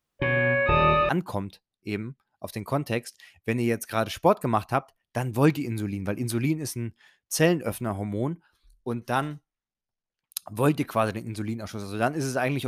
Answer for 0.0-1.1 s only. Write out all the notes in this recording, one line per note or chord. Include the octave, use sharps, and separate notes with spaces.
B2 C#5
D#1 D5 A5 D#6